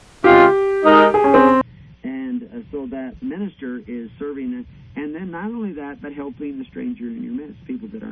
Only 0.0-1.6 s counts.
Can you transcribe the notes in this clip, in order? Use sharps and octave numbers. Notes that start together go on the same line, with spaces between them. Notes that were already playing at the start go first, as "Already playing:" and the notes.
C#3 G#3 C4 F4 G4
G#3 D#4 A#4
G#4
C#4
C4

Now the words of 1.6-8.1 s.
And uh, so that minister is serving them. And then not only that, but helping the stranger in your midst, people that are